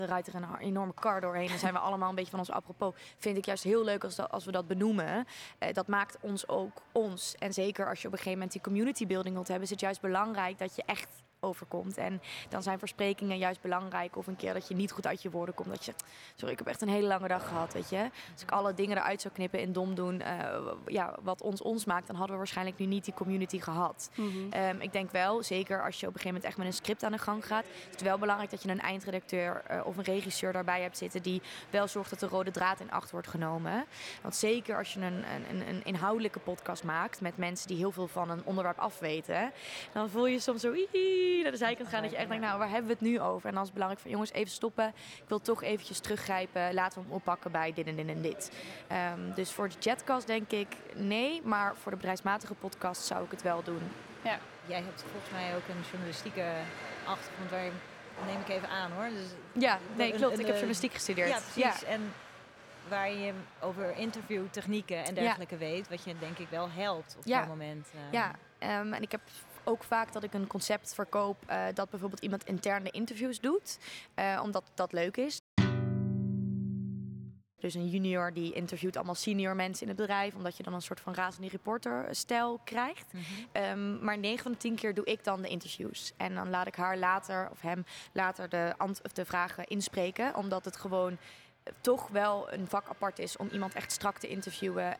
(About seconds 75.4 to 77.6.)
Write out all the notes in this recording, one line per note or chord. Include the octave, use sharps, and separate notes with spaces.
G2 B2 G3